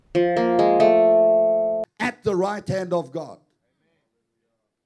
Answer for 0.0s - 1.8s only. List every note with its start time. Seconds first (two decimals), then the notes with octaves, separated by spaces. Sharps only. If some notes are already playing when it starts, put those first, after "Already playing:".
0.15 F3
0.37 A#3
0.59 G#3
0.80 A3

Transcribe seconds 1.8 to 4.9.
at the right hand of God.